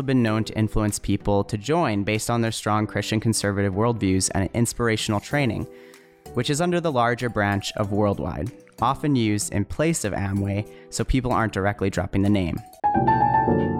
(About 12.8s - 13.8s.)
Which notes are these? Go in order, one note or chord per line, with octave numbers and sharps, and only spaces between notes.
G#5
C2 A#2 F3 G5
A5
G#5
A5
F#2 D3 F3 A#3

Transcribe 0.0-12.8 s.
been known to influence people to join based on their strong Christian conservative worldviews and inspirational training, which is under the larger branch of Worldwide, often used in place of Amway so people aren't directly dropping the name.